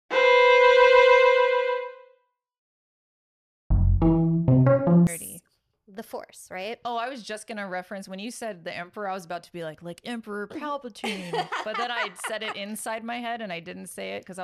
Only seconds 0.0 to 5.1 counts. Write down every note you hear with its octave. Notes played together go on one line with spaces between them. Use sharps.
B4 C5
F#1
E3
C3
C#4
F3